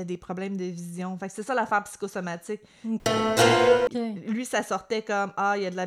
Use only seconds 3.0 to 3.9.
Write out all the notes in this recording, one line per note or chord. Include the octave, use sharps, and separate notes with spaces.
A3
A#3 B3 C#4 F4 B4 C5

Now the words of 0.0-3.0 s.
des problèmes de vision. Fait que c'est ça l'affaire psychosomatique.